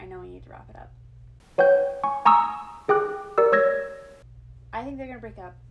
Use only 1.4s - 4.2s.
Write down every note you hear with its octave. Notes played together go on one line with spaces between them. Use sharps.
B4 C#5 F#5 G5 G6
G#5 C#6
G#5 A#5 C#6 D#6 E6
G4 G#4 G5 D6 F#6
G4 A#4 D5 E6
C#5 E6 G#6 A#6